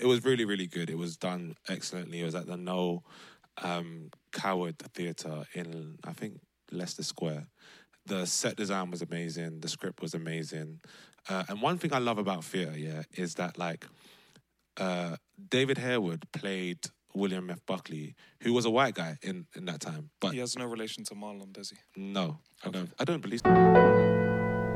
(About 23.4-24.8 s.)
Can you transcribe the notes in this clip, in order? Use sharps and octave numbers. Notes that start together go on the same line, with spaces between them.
A2 F3 F#4
F#4
A4
B4
A2 F3